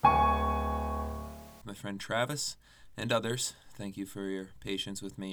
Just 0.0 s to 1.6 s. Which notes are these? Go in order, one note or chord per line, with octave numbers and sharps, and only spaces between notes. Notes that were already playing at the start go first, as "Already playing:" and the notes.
D1 G#5 C#6